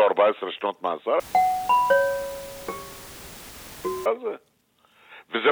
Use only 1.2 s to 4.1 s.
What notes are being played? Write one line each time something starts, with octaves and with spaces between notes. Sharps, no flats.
F#5
B5
C#5
G4
F#4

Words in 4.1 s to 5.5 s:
על זה? וזה